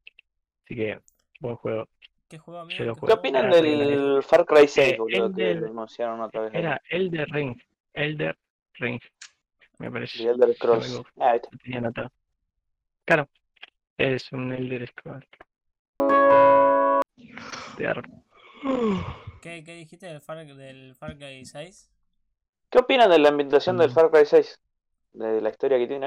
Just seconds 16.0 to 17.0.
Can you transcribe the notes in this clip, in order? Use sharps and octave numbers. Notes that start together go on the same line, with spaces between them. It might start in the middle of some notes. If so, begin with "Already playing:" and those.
Already playing: C#4 E4 G#4
C#5
B4